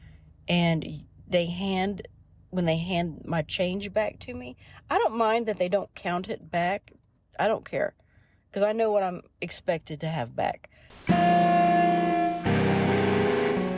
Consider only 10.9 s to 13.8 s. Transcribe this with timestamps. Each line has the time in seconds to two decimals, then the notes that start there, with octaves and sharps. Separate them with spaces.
11.09 F3 G#3 A#3 E4 F5
12.45 E2 G2 C3 E3 A#3 G4
12.87 B3 G4 G#4
13.57 F#3